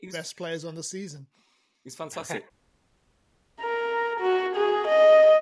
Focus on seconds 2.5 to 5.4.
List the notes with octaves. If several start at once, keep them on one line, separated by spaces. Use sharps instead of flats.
A#4
F#4
G#4
D#5